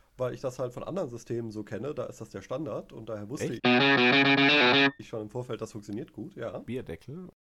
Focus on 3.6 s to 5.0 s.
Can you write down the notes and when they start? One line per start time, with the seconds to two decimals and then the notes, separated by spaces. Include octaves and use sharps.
3.65 B2
3.80 C#3
3.97 B2
4.12 C#3
4.25 C#3
4.37 C#3
4.48 D3
4.61 B2
4.73 C#3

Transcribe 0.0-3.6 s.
Weil ich das halt von anderen Systemen so kenne, da ist das der Standard und daher wusste Echt?